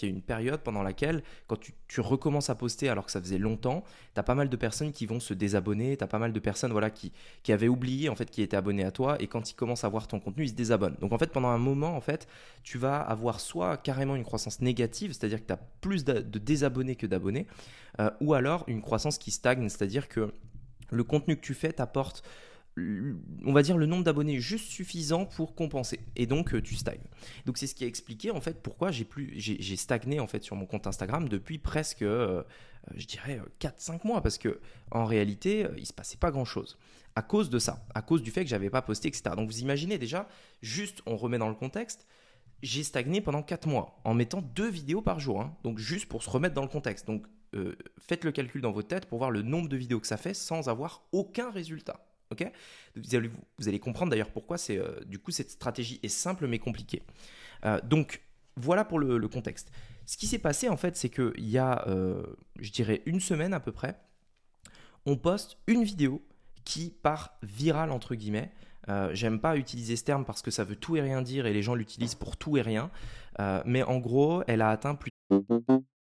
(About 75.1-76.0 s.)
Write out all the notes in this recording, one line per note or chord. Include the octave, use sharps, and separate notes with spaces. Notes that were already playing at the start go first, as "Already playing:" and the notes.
G2
A#2
C3